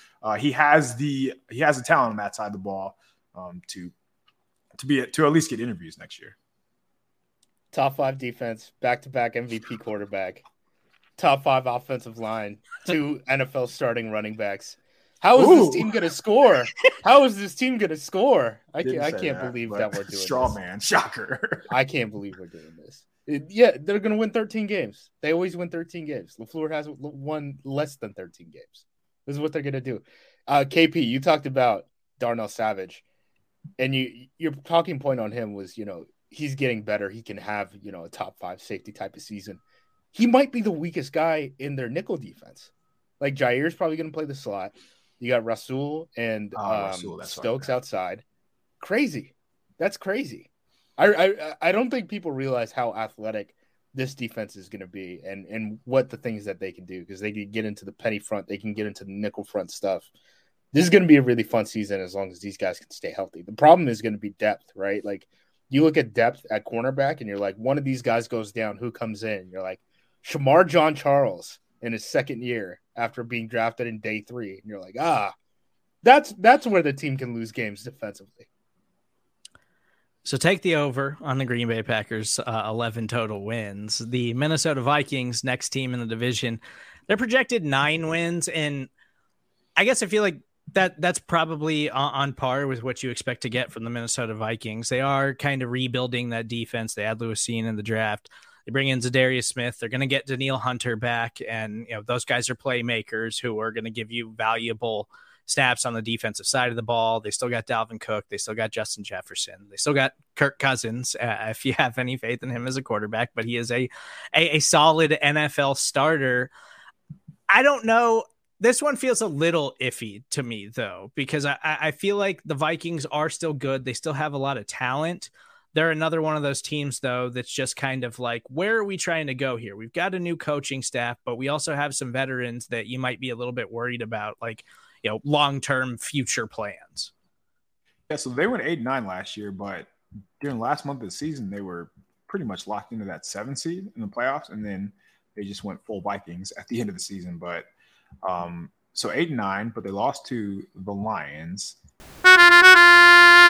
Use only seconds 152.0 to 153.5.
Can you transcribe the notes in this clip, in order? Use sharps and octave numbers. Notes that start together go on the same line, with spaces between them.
F#4
F4
F4
F#4
F4